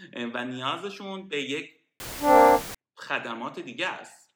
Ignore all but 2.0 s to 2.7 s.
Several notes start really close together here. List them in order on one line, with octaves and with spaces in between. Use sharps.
D4 C4 A#3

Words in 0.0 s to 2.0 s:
و نیازشون به یک